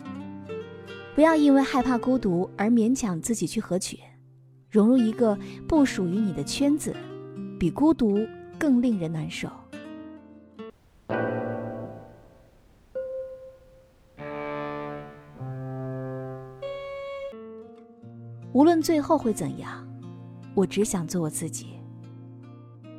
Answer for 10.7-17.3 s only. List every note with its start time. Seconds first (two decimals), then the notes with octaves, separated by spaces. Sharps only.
11.10 A#1 A2 F#4 G4 B4
12.95 C5
14.19 D2 D3
15.36 C3
16.62 C#5